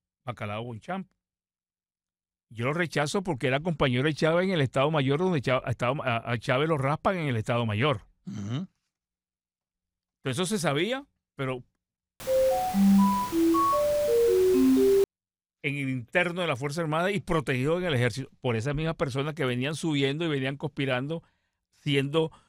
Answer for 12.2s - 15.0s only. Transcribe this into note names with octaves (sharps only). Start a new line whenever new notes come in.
C5
F#5
G3
B5
E4
C#6
D5
A#4
F#4
C4
G4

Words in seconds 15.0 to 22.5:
en el interno de la Fuerza Armada y protegido en el ejército por esas mismas personas que venían subiendo y venían conspirando, siendo